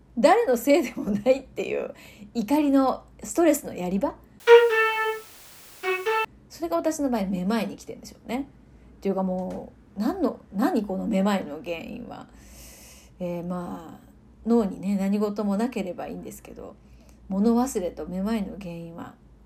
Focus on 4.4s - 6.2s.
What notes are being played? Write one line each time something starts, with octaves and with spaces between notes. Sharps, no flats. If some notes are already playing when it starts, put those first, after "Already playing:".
A#4
A4
F#4
A4